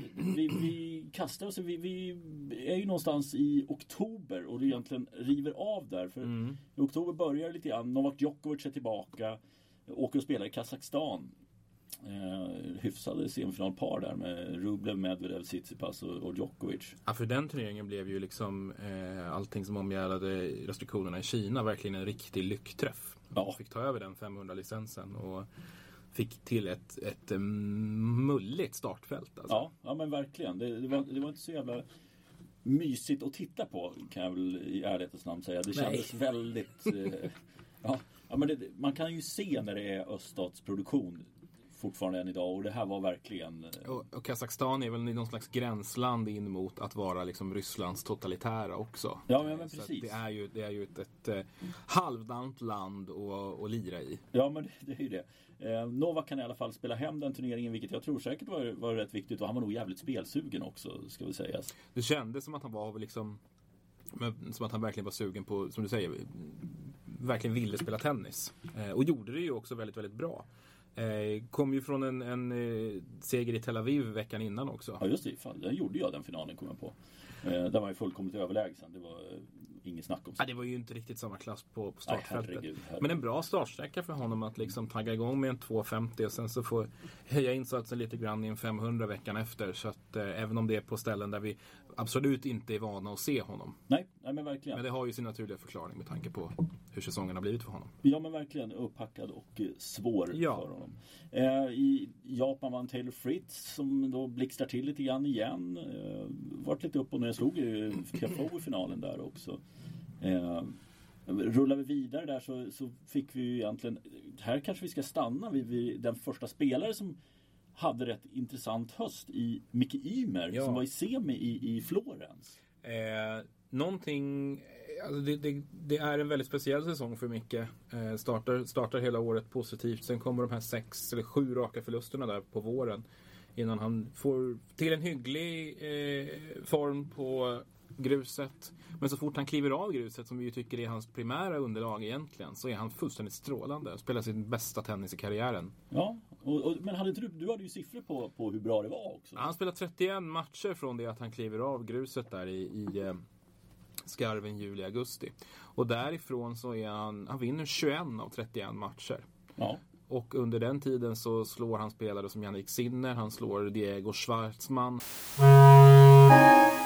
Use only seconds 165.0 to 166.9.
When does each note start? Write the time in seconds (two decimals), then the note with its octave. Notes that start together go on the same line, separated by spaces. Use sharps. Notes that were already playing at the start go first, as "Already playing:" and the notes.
165.39 C#3
166.29 C4 D#4 E4 C#5 D#5 G#5